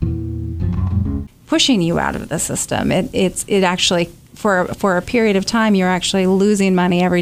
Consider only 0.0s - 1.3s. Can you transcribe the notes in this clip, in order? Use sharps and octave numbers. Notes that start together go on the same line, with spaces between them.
E2 A#2 E3
F#1 B1 A2 F3
C2 F#2
F2 A2 G3
F1 C#2 G#3 C#4